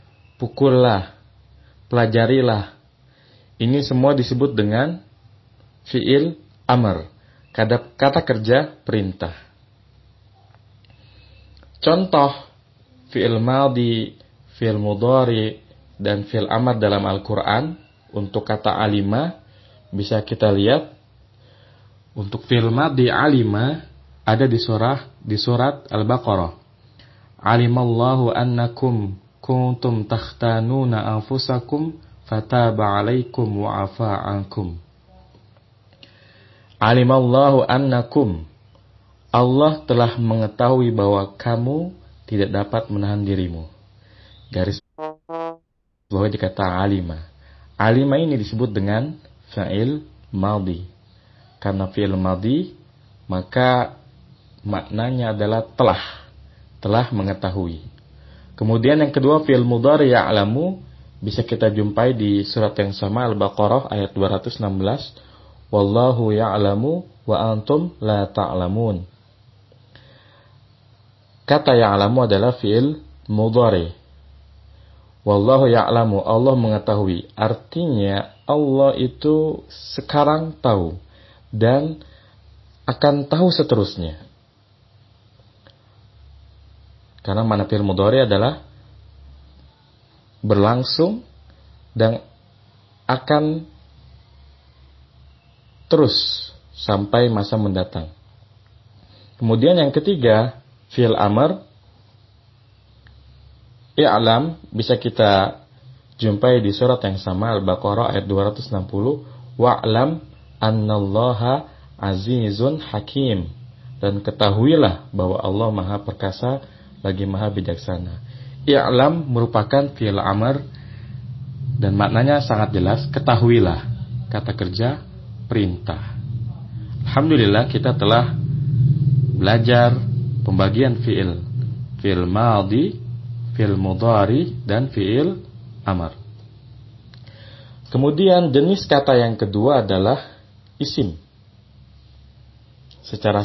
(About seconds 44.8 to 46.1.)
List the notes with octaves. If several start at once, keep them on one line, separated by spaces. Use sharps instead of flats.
D#3
E3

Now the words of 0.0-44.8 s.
pukullah, pelajarilah. Ini semua disebut dengan fi'il kata, kata kerja perintah. Contoh fi'il maldi, fi'il mudhari, dan fi'il amr dalam Al-Quran untuk kata alima bisa kita lihat untuk fi'il di alima ada di surah di surat Al-Baqarah. Alimallahu annakum kuntum takhtanuna anfusakum fataba alaikum wa afa ankum. Alimallahu annakum Allah telah mengetahui bahwa kamu tidak dapat menahan dirimu. Garis